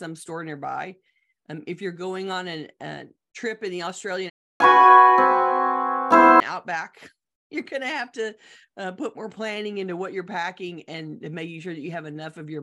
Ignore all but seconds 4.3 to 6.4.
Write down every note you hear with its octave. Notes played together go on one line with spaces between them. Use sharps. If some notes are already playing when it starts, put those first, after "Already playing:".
F#4 B4 G#5
C4
B3 E4 C5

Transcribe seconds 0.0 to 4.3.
some store nearby. Um, if you're going on an, a trip in the Australian